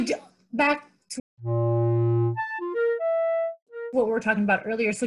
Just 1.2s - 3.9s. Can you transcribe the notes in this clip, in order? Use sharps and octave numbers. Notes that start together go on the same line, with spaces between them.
A#2
A5
F4
A#4
E5
A#4